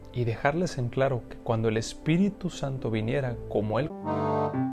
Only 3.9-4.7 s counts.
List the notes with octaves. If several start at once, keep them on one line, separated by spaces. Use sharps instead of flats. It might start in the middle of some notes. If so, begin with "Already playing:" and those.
Already playing: G3
G2 D3 A3 D#4
C3